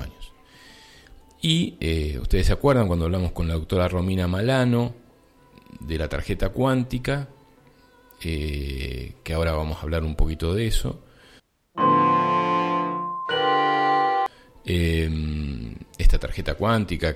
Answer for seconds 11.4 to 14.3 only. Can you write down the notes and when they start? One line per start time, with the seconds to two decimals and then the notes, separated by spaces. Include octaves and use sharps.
11.78 A2 D3 F3 B3 C6
13.29 D3 F4 G4 A#4 B4 F#6 F#7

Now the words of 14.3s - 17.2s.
Eh, esta tarjeta cuántica,